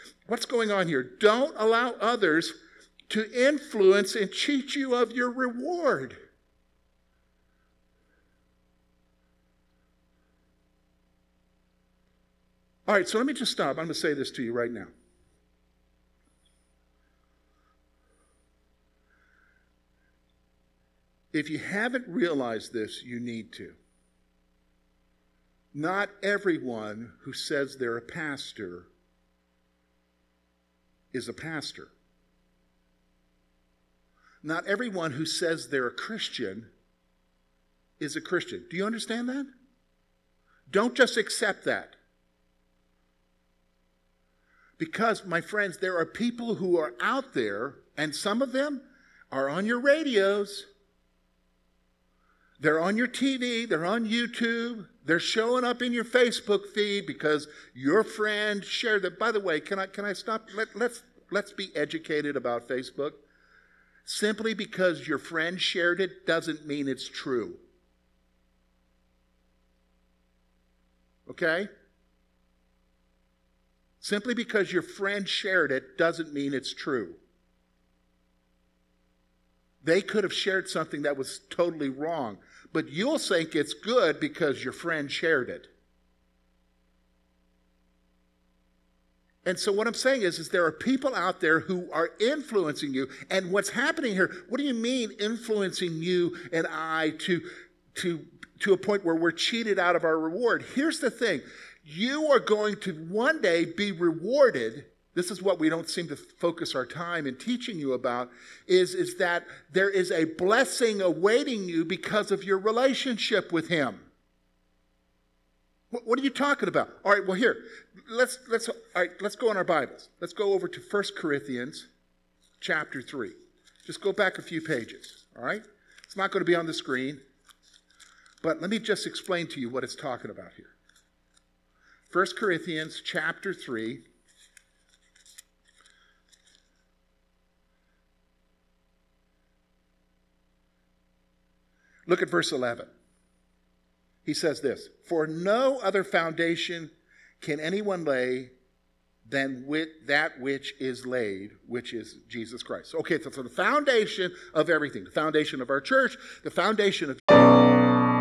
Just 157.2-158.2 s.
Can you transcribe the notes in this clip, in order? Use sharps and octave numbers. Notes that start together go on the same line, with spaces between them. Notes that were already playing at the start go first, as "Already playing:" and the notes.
B1 B2 F#3 C#4 D5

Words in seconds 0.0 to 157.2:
What's going on here? Don't allow others to influence and cheat you of your reward. All right, so let me just stop. I'm going to say this to you right now. If you haven't realized this, you need to. Not everyone who says they're a pastor is a pastor. Not everyone who says they're a Christian is a Christian. Do you understand that? Don't just accept that. Because, my friends, there are people who are out there, and some of them are on your radios. They're on your TV, they're on YouTube, they're showing up in your Facebook feed because your friend shared that. By the way, can I, can I stop? Let, let's, let's be educated about Facebook. Simply because your friend shared it doesn't mean it's true. Okay? Simply because your friend shared it doesn't mean it's true. They could have shared something that was totally wrong, but you'll think it's good because your friend shared it. And so what I'm saying is, is there are people out there who are influencing you. And what's happening here, what do you mean influencing you and I to, to, to a point where we're cheated out of our reward? Here's the thing. You are going to one day be rewarded this is what we don't seem to focus our time in teaching you about is, is that there is a blessing awaiting you because of your relationship with him. What, are you talking about? All right, well here, let's let's all right, let's go in our Bibles. Let's go over to 1 Corinthians chapter 3. Just go back a few pages, all right? It's not going to be on the screen, but let me just explain to you what it's talking about here. 1 Corinthians chapter 3 Look at verse 11. He says this For no other foundation can anyone lay than with that which is laid, which is Jesus Christ. Okay, so, so the foundation of everything, the foundation of our church, the foundation of